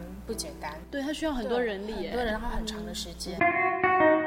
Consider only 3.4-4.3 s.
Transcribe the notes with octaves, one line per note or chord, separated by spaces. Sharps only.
F4
F#4
F#4
D#4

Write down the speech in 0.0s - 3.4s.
不简单。对，它需要很多人力，很多人，然后很长的时间。